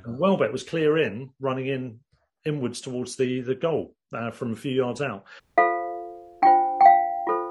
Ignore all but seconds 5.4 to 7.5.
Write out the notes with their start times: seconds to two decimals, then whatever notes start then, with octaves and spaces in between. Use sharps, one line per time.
5.58 F4 A4 C5 F5
6.42 D4 F4 C5 G5
6.81 G5
6.86 F5
7.27 F4 A4 C5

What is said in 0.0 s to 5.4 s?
And Welbeck was clear in, running in inwards towards the, the goal uh, from a few yards out.